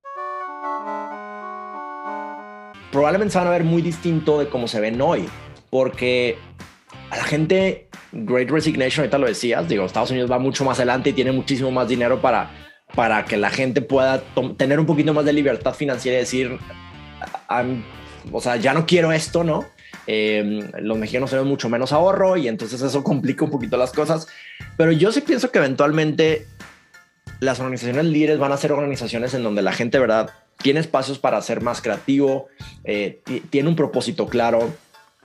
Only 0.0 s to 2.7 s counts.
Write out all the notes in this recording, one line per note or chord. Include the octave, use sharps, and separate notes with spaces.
C#5
F#4 D5
F#5
D4
E5
G#3
E5
G#3 F#5
F#4
D4
G#3
G#3